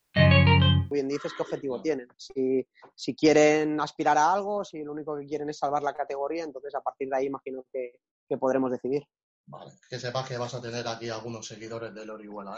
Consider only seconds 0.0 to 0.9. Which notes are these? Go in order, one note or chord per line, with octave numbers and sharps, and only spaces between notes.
F#2 C#3 F3 D#5
C#5
A#4
C5